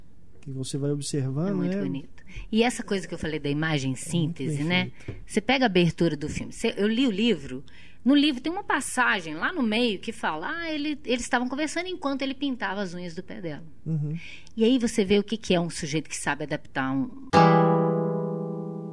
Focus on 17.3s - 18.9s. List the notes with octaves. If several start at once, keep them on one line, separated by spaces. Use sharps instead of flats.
E3 G3 G#3 E4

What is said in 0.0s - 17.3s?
que você vai É observando, muito né? bonito. E essa coisa que eu falei da imagem síntese, bem né? Você pega a abertura do filme. Você- eu li o livro. No livro tem uma passagem lá no meio que fala: ah, ele- eles estavam conversando enquanto ele pintava as unhas do pé dela. Uhum. E aí você vê o que, que é um sujeito que sabe adaptar um-